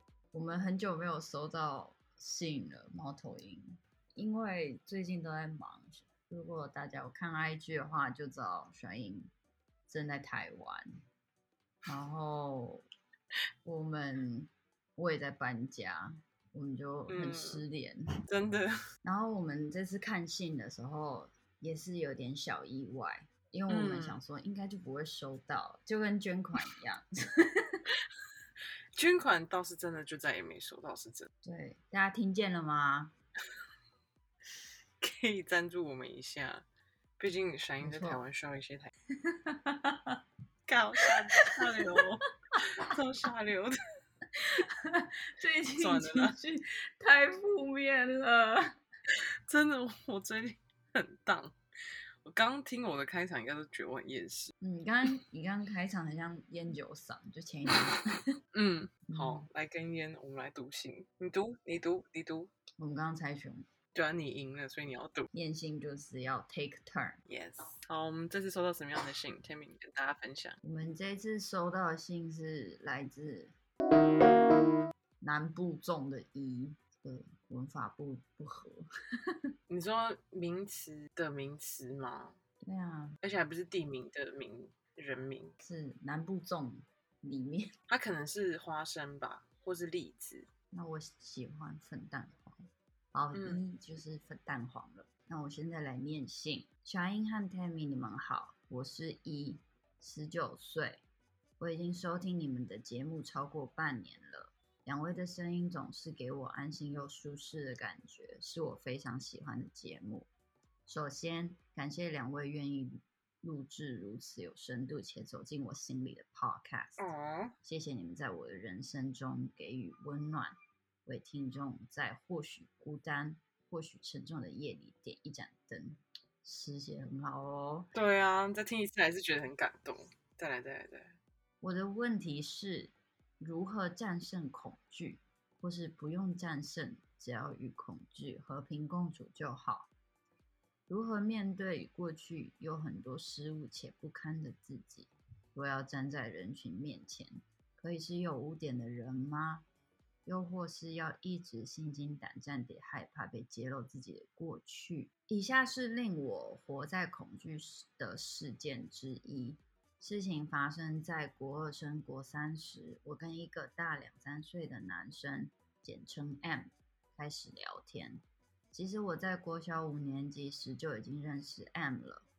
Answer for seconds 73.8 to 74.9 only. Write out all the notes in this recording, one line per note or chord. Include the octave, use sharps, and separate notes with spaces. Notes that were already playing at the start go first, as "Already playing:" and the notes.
Already playing: C#4 D#4 E4 F#4
D#3 E4
A#3 F#4
D#3 E4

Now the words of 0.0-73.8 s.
我们很久没有收到信了，猫头鹰，因为最近都在忙。如果大家有看 IG 的话，就知道小英 正在台湾，然后我们我也在搬家。我们就很失联，嗯，真的。然后我们这次看信的时候也是有点小意外，因为我们想说应该就不会收到，嗯、就跟捐款一样。捐款倒是真的，就再也没收到，是真的。对，大家听见了吗？可以赞助我们一下，毕竟闪音在台湾需要一些台。搞下下流，超下流的。最近情绪太负面了，真的，我最近很荡。我刚听我的开场，应该都觉得我很厌世。嗯，你刚刚你刚刚开场很像烟酒嗓，就前一天。嗯，好，来根烟，我们来读信。你读，你读，你读。我们刚刚猜拳，对啊，你赢了，所以你要读。念信就是要 take turn。Yes。好，我们这次收到什么样的信？天明跟大家分享。我们这次收到的信是来自。